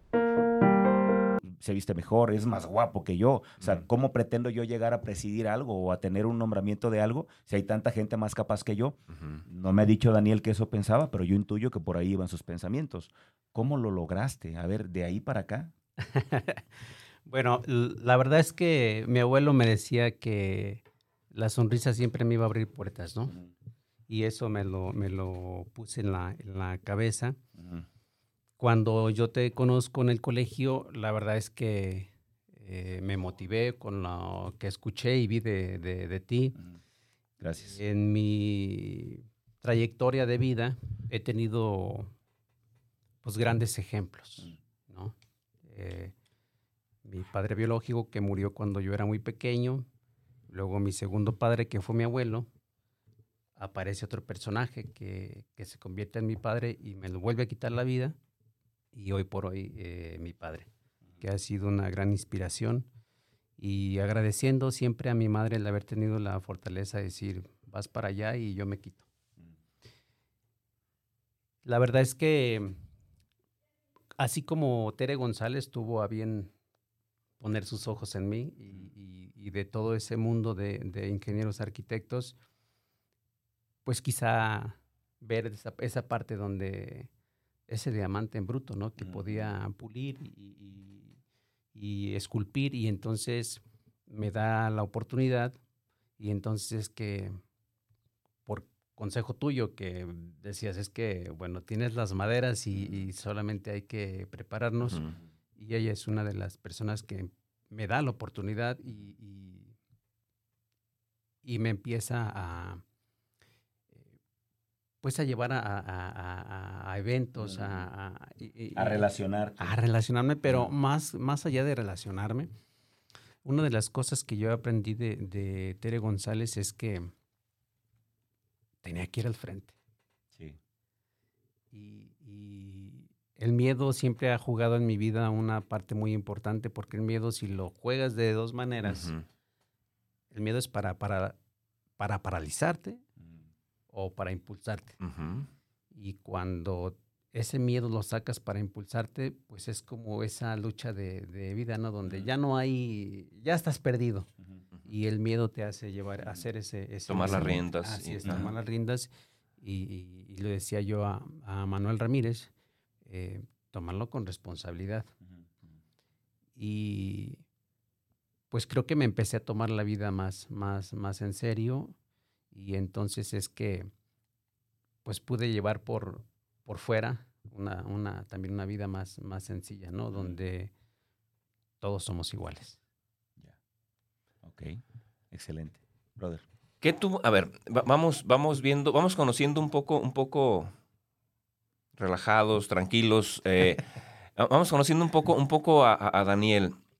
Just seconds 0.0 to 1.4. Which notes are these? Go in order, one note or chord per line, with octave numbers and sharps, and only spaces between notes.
A#3
A#3
G3
C5
A#3